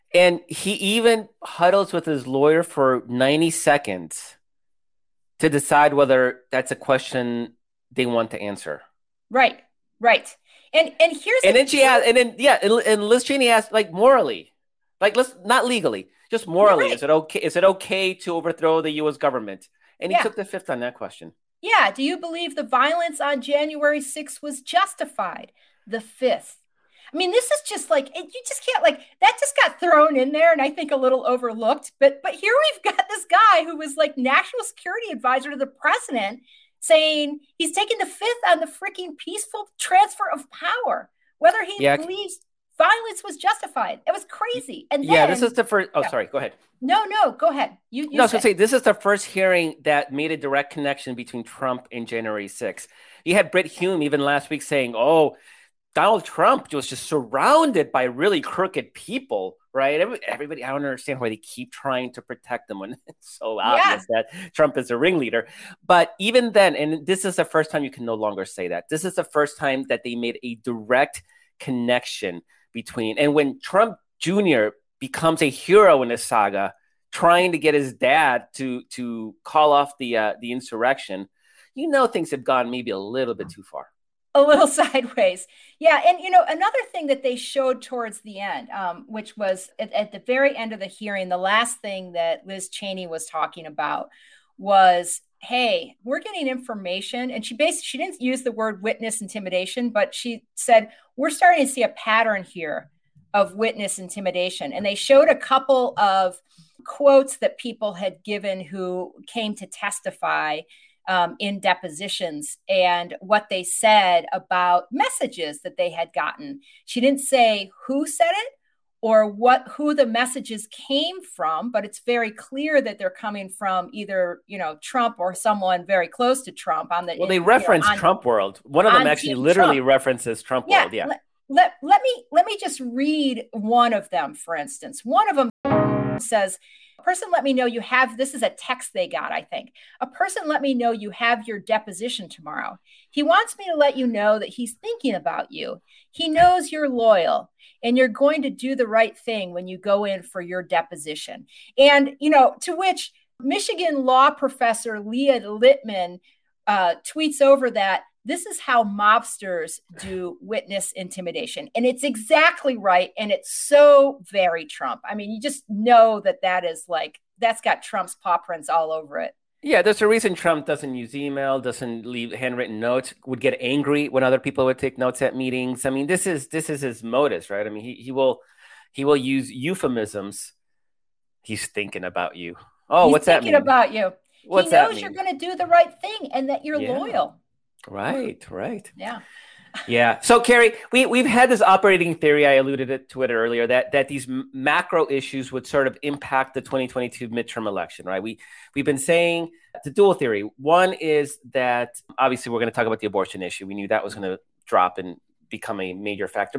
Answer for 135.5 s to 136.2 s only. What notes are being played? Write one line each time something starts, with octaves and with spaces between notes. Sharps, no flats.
C#4
C#2 B2 G#3 D#4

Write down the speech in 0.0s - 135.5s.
It, and he even huddles with his lawyer for 90 seconds to decide whether that's a question they want to answer. Right, right. And and here's and the then she asked, and then yeah, and, and Liz Cheney asked like morally, like let's not legally, just morally, right. is it okay? Is it okay to overthrow the U.S. government? And he yeah. took the fifth on that question. Yeah. Do you believe the violence on January 6th was justified? The fifth. I mean, this is just like it, you just can't like that just got thrown in there and I think a little overlooked. But but here we've got this guy who was like national security advisor to the president saying he's taking the fifth on the freaking peaceful transfer of power, whether he yeah. believes violence was justified. It was crazy. And then, yeah, this is the first. Oh, yeah. sorry. Go ahead. No, no, go ahead. You, you no, I was say this is the first hearing that made a direct connection between Trump and January 6th. You had Brit Hume even last week saying, "Oh, Donald Trump was just surrounded by really crooked people, right? Everybody, I don't understand why they keep trying to protect them when it's so obvious yeah. that Trump is a ringleader. But even then, and this is the first time you can no longer say that. This is the first time that they made a direct connection between, and when Trump Jr. becomes a hero in this saga, trying to get his dad to to call off the uh, the insurrection, you know things have gone maybe a little bit too far a little sideways. Yeah. And, you know, another thing that they showed towards the end, um, which was at, at, the very end of the hearing, the last thing that Liz Cheney was talking about was, hey, we're getting information. And she basically, she didn't use the word witness intimidation, but she said, we're starting to see a pattern here of witness intimidation. And they showed a couple of quotes that people had given who came to testify um, in depositions and what they said about messages that they had gotten. She didn't say who said it or what who the messages came from but it's very clear that they're coming from either you know trump or someone very close to trump on the well they reference you know, on, trump world one of them actually literally trump. references trump yeah, world yeah let, let, me let me just read one of them for instance one of them